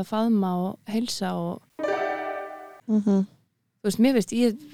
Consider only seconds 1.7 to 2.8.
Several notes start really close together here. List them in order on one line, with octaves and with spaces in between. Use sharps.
D#4 D5 G4 F#5 E5